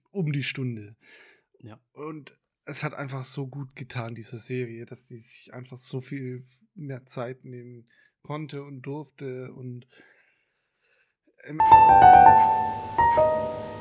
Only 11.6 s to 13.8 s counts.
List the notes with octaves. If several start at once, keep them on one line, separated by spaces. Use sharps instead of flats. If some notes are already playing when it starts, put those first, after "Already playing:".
Already playing: A5
A5
G5
F#5
G5
A5
A#5
D#5